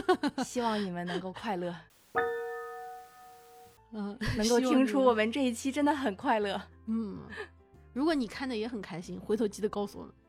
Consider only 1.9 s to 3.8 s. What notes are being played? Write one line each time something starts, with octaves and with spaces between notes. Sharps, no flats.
A#4 F#5 D#6 F#6 A6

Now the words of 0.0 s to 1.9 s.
希望你们能够快乐，